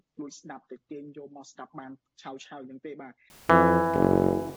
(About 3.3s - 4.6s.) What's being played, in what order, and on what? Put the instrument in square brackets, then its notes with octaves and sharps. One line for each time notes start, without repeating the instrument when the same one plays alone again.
[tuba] F2 [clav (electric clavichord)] E3
[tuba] F#1